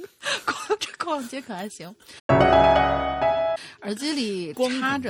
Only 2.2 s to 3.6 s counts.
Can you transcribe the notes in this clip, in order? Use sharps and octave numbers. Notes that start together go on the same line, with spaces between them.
C#2 C#3 F#3 C#5 E5
D#5 F#5
E5 G#5
E5 G#5
D#5 F#5
E5 G#5